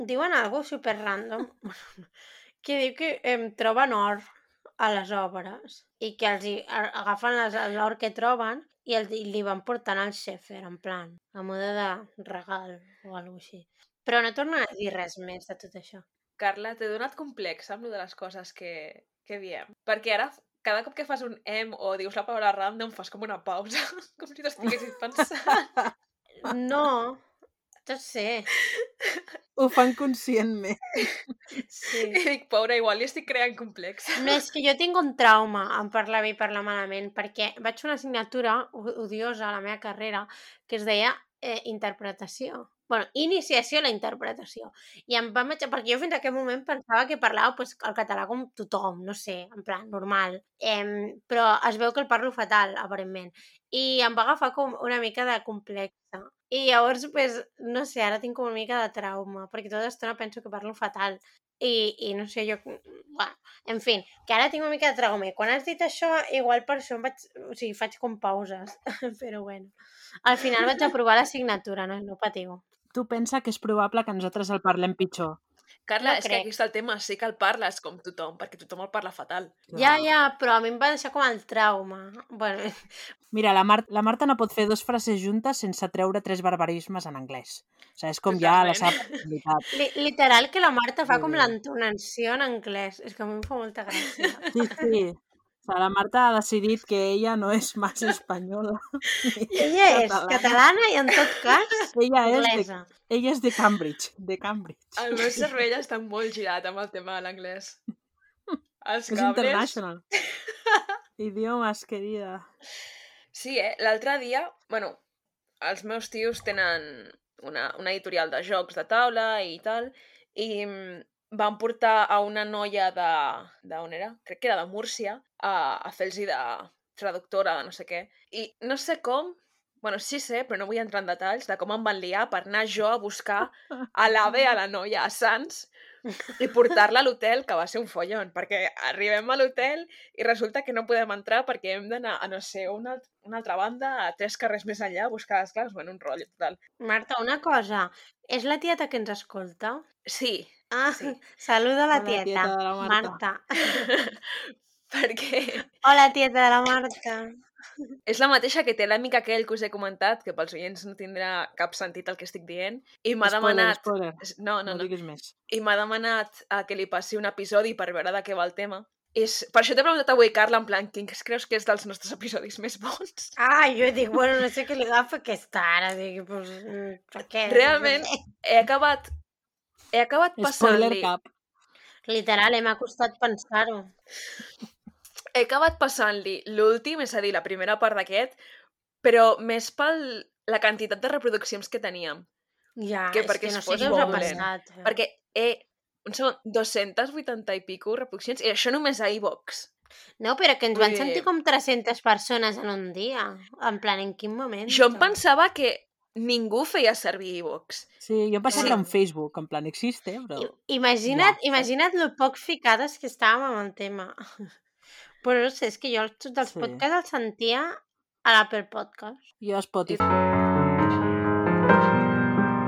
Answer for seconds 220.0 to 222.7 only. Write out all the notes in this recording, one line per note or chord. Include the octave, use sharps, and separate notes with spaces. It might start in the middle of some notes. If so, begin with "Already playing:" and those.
Already playing: F#2 A4 B4
F#3
F#2
D3
G#2
G#3
G#2
F3
B4
G3 A#4 C5
B2
B2
G3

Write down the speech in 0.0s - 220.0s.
diuen algo super random que diu que em troben or a les obres i que els hi, agafen les- l'or que troben i, el, i li van portant al xefer, en plan, a moda de regal o alguna així. Però no torna a dir res més de tot això. Carla, t'he donat complex amb de les coses que, que diem. Perquè ara, cada cop que fas un em o dius la paraula random, fas com una pausa, com si t'estiguessis pensant. No, tot sé. Ho fan conscientment. Sí. I dic, pobra, igual li estic creant complex. No, és que jo tinc un trauma en parlar bé i parlar malament, perquè vaig fer una assignatura odiosa a la meva carrera que es deia eh, interpretació. bueno, iniciació a la interpretació. I em va metge, perquè jo fins a aquell moment pensava que parlava pues, el català com tothom, no sé, en plan, normal. Em, però es veu que el parlo fatal, aparentment. I em va agafar com una mica de complexa. I llavors, pues, no sé, ara tinc com una mica de trauma, perquè tota l'estona penso que parlo fatal. I, i no sé, jo... Bueno, en fi, que ara tinc una mica de trauma. I quan has dit això, igual per això em vaig... O sigui, faig com pauses. Però bueno. Al final vaig aprovar l'assignatura, no, no patiu. Tu pensa que és probable que nosaltres el parlem pitjor. Carla, No és que crec. aquí està el tema, sí que el parles com tothom, perquè tothom el parla fatal. Ja, ja, però a mi em va deixar com el trauma. Bueno, Mira, la, Mar la Marta no pot fer dos frases juntes sense treure tres barbarismes en anglès. O sigui, és com ja la Totalment. personalitat. li, literal que la Marta fa com l'entonació en anglès. És que a mi em fa molta gràcia. Sí, sí. O sigui, la Marta ha decidit que ella no és massa espanyola. Ella és catalana i en tot cas Ella és, de, anglesa. ella és de Cambridge. De Cambridge. El meu cervell està molt girat amb el tema de l'anglès. Els És cables... international. Idiomes, querida. Sí, eh? L'altre dia, bueno, els meus tios tenen una, una editorial de jocs de taula i tal, i mm, van portar a una noia de... de on era? Crec que era de Múrcia, a, a fer-los de traductora de no sé què. I no sé com, bueno, sí sé, però no vull entrar en detalls de com em van liar per anar jo a buscar a l'AVE a la noia a Sants i portar-la a l'hotel, que va ser un follon, perquè arribem a l'hotel i resulta que no podem entrar perquè hem d'anar a, no sé, una, una altra banda, a tres carrers més enllà, a buscar les claus, bueno, un rotllo total. Marta, una cosa. És la tieta que ens escolta? Sí, Ah, Sí. saluda la tieta. tieta de la Marta. Marta. perquè Hola, tieta de la Marta. és la mateixa que té l'amic aquell que us he comentat, que pels oients no tindrà cap sentit el que estic dient, i m'ha demanat... spoiler. No, no, No, no. diguis més. i m'ha demanat a que li passi un episodi per veure de què va el tema. És... Per això t'he preguntat avui, Carla, en plan, quin creus que és dels nostres episodis més bons? Ah, jo dic, bueno, no sé què li agafa aquesta ara. Dic, pues, mm, per què? Realment, he acabat... He acabat Spoiler passant-li... cap. Literal, eh, m'ha costat pensar-ho. He acabat passant-li l'últim, és a dir, la primera part d'aquest, però més pel la quantitat de reproduccions que teníem. Ja, Que és perquè que no es sé què us ha passat. eh. Perquè he... Un segon, 280 i pico reproduccions, i això només a iVox. No, però que ens Vull van dir- sentir com 300 persones en un dia. En plan, en quin moment? Jo em pensava que ningú feia servir iVox. Sí, jo em pensava Sí. un Facebook, en plan, existe, però... I- Imagina't, Ja. imagina't lo poc ficades que estàvem amb el tema. Però no sé, és que jo tots els Sí. podcasts els sentia a l'Apple Podcast. Jo a Spotify.